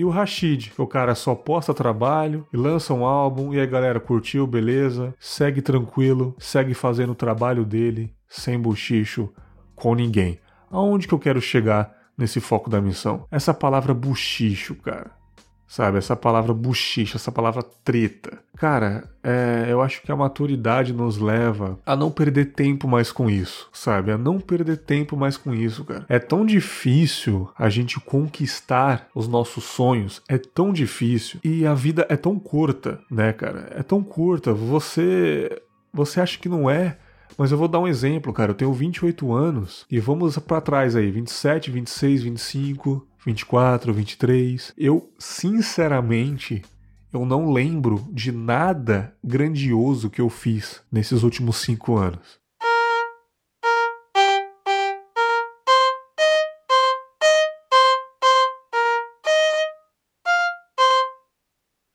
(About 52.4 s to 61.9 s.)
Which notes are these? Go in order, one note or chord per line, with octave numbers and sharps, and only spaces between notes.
A#4
A#4
G4
G4
A#4
C5
D#5
C5
D#5
C5
C5
A#4
D#5
F5
C5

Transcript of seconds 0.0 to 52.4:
E o Rashid, o cara só posta trabalho e lança um álbum e aí galera curtiu, beleza, segue tranquilo, segue fazendo o trabalho dele sem buchicho com ninguém. Aonde que eu quero chegar nesse foco da missão? Essa palavra buchicho, cara. Sabe, essa palavra buchicho, essa palavra treta. Cara, é, eu acho que a maturidade nos leva a não perder tempo mais com isso, sabe? A não perder tempo mais com isso, cara. É tão difícil a gente conquistar os nossos sonhos, é tão difícil. E a vida é tão curta, né, cara? É tão curta. Você. Você acha que não é, mas eu vou dar um exemplo, cara. Eu tenho 28 anos e vamos para trás aí, 27, 26, 25, 24, 23. Eu, sinceramente, eu não lembro de nada grandioso que eu fiz nesses últimos cinco anos.